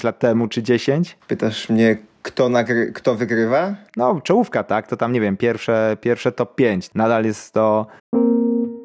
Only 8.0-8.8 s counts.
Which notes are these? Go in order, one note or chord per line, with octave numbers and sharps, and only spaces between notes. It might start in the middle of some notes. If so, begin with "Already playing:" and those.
A#3 C4 A#4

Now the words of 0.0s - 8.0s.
lat temu, czy 10? Pytasz mnie, kto, nagry- kto wygrywa? No, czołówka, tak, to tam nie wiem, pierwsze, pierwsze top 5. Nadal jest to